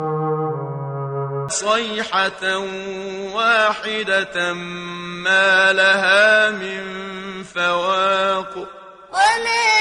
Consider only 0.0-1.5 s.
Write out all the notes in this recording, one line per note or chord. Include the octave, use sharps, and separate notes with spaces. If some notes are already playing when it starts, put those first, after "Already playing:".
Already playing: D#3
C#3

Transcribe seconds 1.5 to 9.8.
صيحة واحدة ما لها من فواق وما